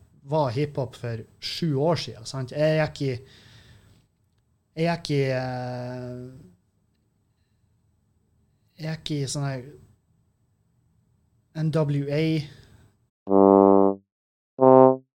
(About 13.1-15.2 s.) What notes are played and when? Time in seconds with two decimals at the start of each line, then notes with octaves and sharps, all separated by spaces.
13.29 G2
14.60 C3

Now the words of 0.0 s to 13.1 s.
var hiphop for sju år siden. Sant? Jeg gikk i Jeg gikk i Jeg gikk i sånn her NWA